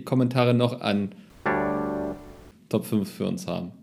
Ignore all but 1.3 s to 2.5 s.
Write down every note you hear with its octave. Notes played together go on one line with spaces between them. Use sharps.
D2 G3 D4 C#5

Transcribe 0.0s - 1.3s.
Kommentare noch an